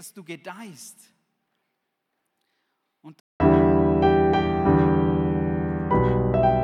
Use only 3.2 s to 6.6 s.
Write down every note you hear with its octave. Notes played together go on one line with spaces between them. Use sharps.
E2 D3 G3 E4 E5
G4 G5
G4 G5
E2 D3 G3
B1 B2 G3 B4 B5
E5
G5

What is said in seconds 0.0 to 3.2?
dass du gedeihst. Und